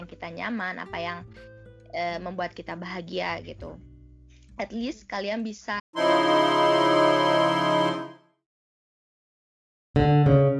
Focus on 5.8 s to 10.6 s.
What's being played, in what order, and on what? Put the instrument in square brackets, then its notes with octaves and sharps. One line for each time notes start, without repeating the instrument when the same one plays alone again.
[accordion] C#3 F3 D#4 E4 C6
[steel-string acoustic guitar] D3
C#3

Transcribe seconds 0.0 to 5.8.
yang kita nyaman, apa yang uh, membuat kita bahagia gitu at least kalian bisa